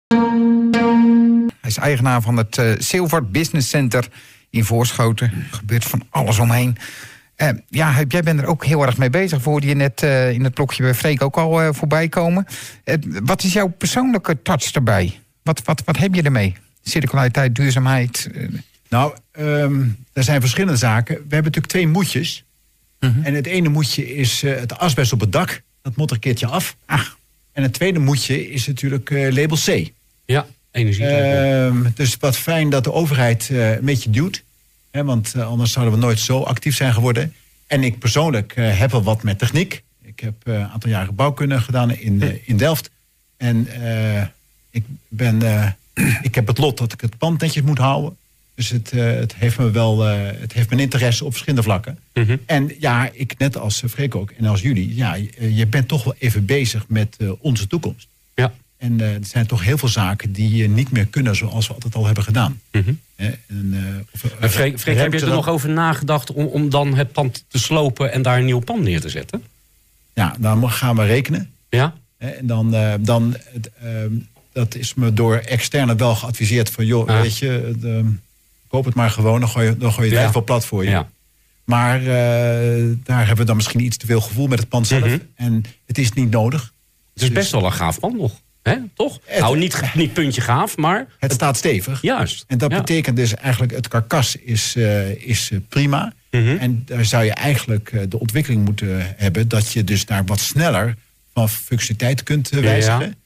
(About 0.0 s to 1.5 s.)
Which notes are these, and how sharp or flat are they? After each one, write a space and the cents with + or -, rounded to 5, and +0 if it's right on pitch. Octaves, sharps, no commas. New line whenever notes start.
A#3 -5
A#3 +0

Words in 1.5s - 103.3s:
Hij is eigenaar van het eh Silver Business Center in Voorschoten. Er gebeurt van alles omheen. Eh, ja, Huib, jij bent er ook heel erg mee bezig. Hoorde je net eh, in het blokje bij Freek ook al voorbij komen. Wat is jouw persoonlijke touch erbij? Wat, wat, wat heb je ermee? Circulariteit, duurzaamheid. Nou, ehm, er zijn verschillende zaken. We hebben natuurlijk twee moedjes. En het ene moedje is eh, het asbest op het dak. Dat moet er een keertje af. ah, En het tweede moedje is natuurlijk eh, label C. Ja, energie. Dus wat fijn dat de overheid eh, een beetje duwt. Hè, want anders zouden we nooit zo actief zijn geworden. En ik persoonlijk heb wel wat met techniek. Ik heb een aantal jaren bouwkunde gedaan in, in Delft. En ik, ben, ik heb het lot dat ik het pand netjes moet houden. Dus het, eh, het heeft me wel eh, het heeft mijn interesse op verschillende vlakken. Mhm. En ja, ik net als eh, Freek ook en als jullie, ja, je, je bent toch wel even bezig met onze toekomst. Ja. En er zijn toch heel veel zaken die eh, niet meer kunnen zoals we altijd al hebben gedaan. Hè, en, of, Freek, Freek, heb je er nog over nagedacht om, om dan het pand te slopen en daar een nieuw pand neer te zetten? Ja, dan gaan we rekenen. Ja? En dan, dan ehm, dat is me door externen wel geadviseerd van, joh, Ah. weet je, ehm, koop het maar gewoon, dan gooi je, dan gooi je het Ja. echt wel plat voor je. Ja. Maar eh, daar hebben we dan misschien iets te veel gevoel met het pand zelf. Mhm. En het is niet nodig. Het is best wel een gaaf pand nog. Hè? Toch? Het- nou, niet, niet puntje gaaf, maar Het staat stevig. juist. En dat Ja. betekent dus eigenlijk, het karkas is, eh, is eh, prima. Mhm. En daar zou je eigenlijk de ontwikkeling moeten hebben... dat je dus daar wat sneller van functionaliteit kunt Ja, wijzigen.